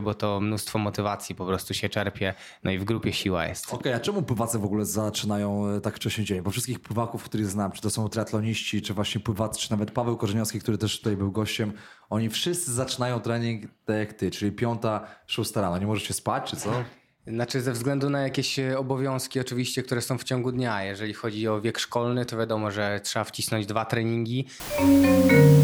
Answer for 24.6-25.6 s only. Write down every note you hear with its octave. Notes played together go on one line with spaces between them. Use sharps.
D5
F#2 C#4 C#5
F#3 C4 C5
D3 A#3 A#4